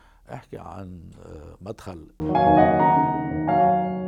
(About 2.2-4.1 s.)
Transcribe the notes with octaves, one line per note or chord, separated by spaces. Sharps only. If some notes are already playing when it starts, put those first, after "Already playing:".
Already playing: D#2
F#3
F5 G#5
D#2
D#5 F#5
D#2
C#3 F#5 A#5
C#3
C#3
D#2
F#3 F5 G#5
F#3
F#3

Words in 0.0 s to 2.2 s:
احكي عن مدخل